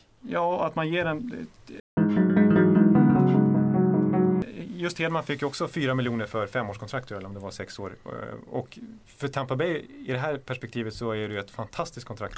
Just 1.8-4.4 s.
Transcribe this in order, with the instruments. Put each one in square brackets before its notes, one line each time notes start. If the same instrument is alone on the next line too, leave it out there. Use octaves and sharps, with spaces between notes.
[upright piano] G#2 [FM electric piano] E3
[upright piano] G#2 [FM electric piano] F#3
[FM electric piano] F#3
[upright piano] G#2 [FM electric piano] G#3
[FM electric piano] E3
[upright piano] G#2 [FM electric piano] F#3
[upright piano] G#2 [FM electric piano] E3
[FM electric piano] D3 [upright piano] B3
[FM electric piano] D3
[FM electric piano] C#3 [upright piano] F#3
[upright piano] G#2
G#2
F#3
G#2
F#3